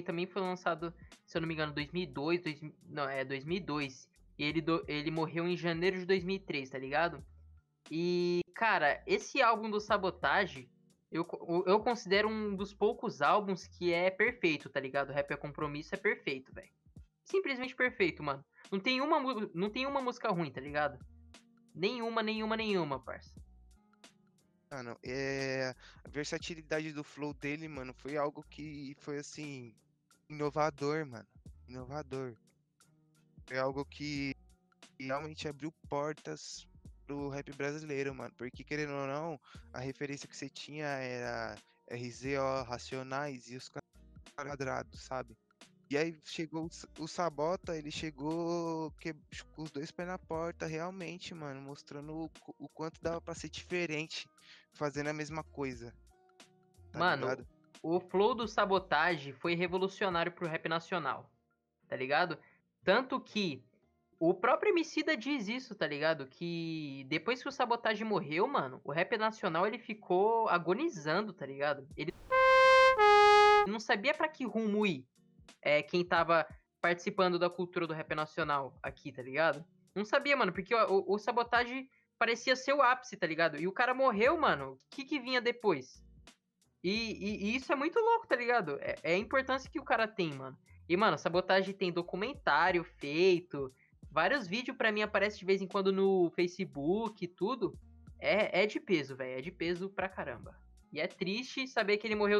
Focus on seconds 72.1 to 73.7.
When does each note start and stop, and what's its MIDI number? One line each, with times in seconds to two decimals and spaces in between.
72.32 72.93 72
72.98 73.62 68